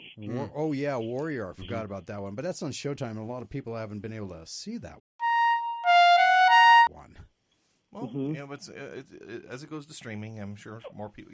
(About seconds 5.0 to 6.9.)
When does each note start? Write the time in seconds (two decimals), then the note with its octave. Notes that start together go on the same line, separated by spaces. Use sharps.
5.22 A#5
5.86 F5
6.18 F#5
6.49 A#5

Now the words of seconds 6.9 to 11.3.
one. well, you know, it's, it, it, as it goes to streaming, I'm sure more people